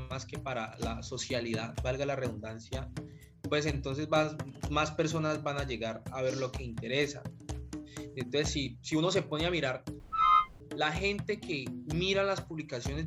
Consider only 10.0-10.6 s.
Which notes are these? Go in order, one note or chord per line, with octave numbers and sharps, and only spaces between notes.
C6 D#6 E6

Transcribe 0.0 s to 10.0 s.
más que para la socialidad, valga la redundancia, pues entonces más, más personas van a llegar a ver lo que interesa. Entonces, si, si uno se pone a mirar,